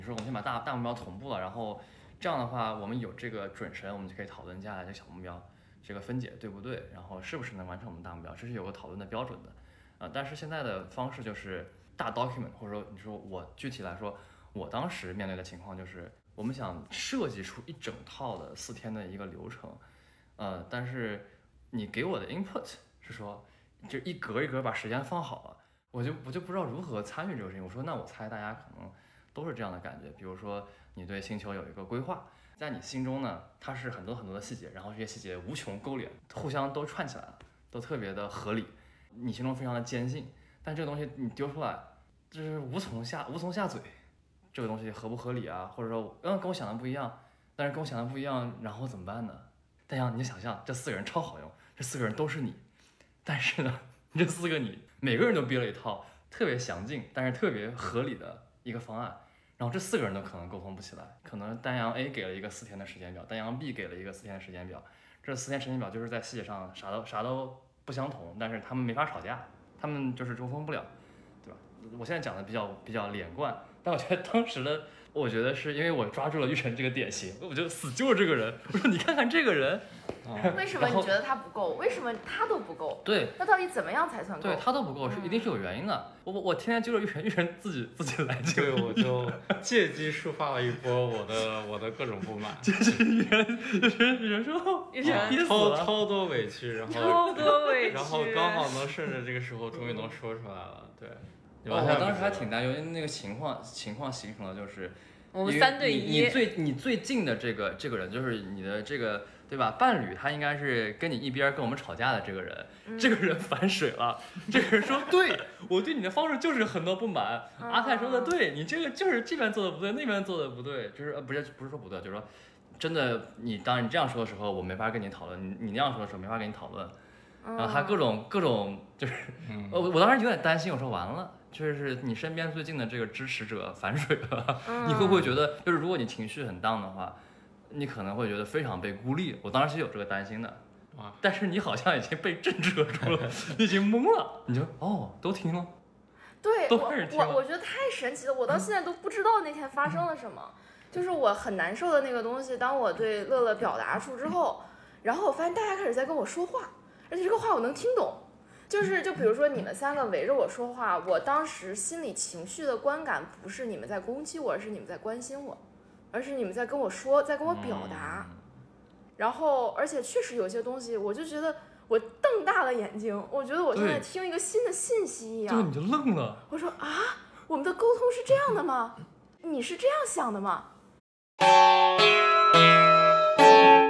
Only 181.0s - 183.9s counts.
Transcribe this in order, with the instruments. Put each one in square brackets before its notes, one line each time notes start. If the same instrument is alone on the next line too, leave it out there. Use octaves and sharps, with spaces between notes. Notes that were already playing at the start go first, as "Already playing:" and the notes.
[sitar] F#3 [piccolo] G5 [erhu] A5
[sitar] G#3 [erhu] E5 [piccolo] E6
[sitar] E3 [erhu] D#5
[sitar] C#4 [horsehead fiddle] A4 A5 [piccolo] G5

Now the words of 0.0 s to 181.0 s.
你说我们先把大大目标同步了，然后这样的话，我们有这个准绳，我们就可以讨论接下来这小目标。这个分解对不对？然后是不是能完成我们大目标？这是有个讨论的标准的，啊，但是现在的方式就是大 document，或者说你说我具体来说，我当时面对的情况就是，我们想设计出一整套的四天的一个流程，呃，但是 你给我的 input 是说，就一格一格把时间放好了，我就我就不知道如何参与这个事情。我说那我猜大家可能都是这样的感觉，比如说你对星球有一个规划。在你心中呢，它是很多很多的细节，然后这些细节无穷勾连，互相都串起来了，都特别的合理，你心中非常的坚信。但这个东西你丢出来，就是无从下无从下嘴，这个东西合不合理啊？或者说，嗯，跟我想的不一样，但是跟我想的不一样，然后怎么办呢？大家，你想象这四个人超好用，这四个人都是你，但是呢，这四个你每个人都憋了一套特别详尽，但是特别合理的一个方案。然后这四个人都可能沟通不起来，可能丹阳 A 给了一个四天的时间表，丹阳 B 给了一个四天的时间表，这四天时间表就是在细节上啥都啥都不相同，但是他们没法吵架，他们就是沟通不了，对吧？我现在讲的比较比较连贯，但我觉得当时的。我觉得是因为我抓住了玉成这个典型，我就死救这个人。我说你看看这个人，为什么你觉得他不够？为什么他都不够？对，那到底怎么样才算够？对他都不够，是一定是有原因的。我我我天天揪着玉成，玉成自己自己来救。对，我就借机抒发了一波我的我的各种不满。就是玉成，玉成，玉成说，玉成超超多委屈，然后超多委屈，然后刚好能顺着这个时候，终于能说出来了。对。我当时还挺担忧，因为那个情况情况形成了，就是我们三对一，你最你最近的这个这个人，就是你的这个对吧？伴侣他应该是跟你一边跟我们吵架的这个人，这个人反水了，这个人说对我对你的方式就是很多不满。阿泰说的对，你这个就是这边做的不对，那边做的不对，就是呃不是不是说不对，就是说真的，你当你这样说的时候，我没法跟你讨论；你你那样说的时候，没法跟你讨论。然后他各种各种就是，我我当时有点担心，我说完了。就是你身边最近的这个支持者 反水了，嗯你会不会觉得，就是如果你情绪很 down 的话，你可能会觉得非常被孤立。我当时是有这个担心的，哇，但是你好像已经被震慑住了， 你已经懵了，你就哦，都听了，对我开始听了我我觉得太神奇了，我到现在都不知道那天发生了什么。就是我很难受的那个东西，当我对乐乐表达出之后，然后我发现大家开始在跟我说话，而且这个话我能听懂。就是就比如说你们三个围着我说话，我当时心里情绪的观感不是你们在攻击我，而是你们在关心我，而是你们在跟我说，在跟我表达。然后，而且确实有些东西，我就觉得我瞪大了眼睛，我觉得我现在听一个新的信息一样。对，你就愣了。我说啊，我们的沟通是这样的吗？你是这样想的吗？